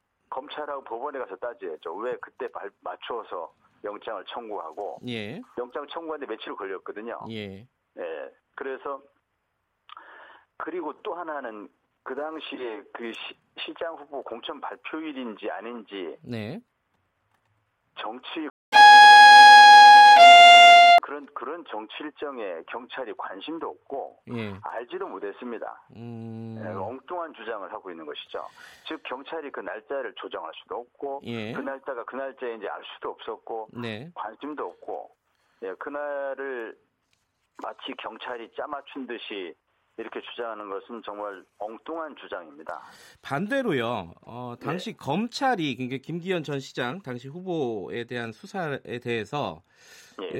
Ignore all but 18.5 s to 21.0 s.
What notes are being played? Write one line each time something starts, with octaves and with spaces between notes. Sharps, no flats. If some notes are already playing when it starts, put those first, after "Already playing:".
G#5
F5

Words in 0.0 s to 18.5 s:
검찰하고 법원에 가서 따져야죠. 왜 그때 발, 맞추어서 영장을 청구하고 예. 영장 청구하는데 며칠 걸렸거든요. 예. 예. 그래서 그리고 또 하나는 그 당시에 그 시, 장 후보 공천 발표일인지 아닌지 네. 정치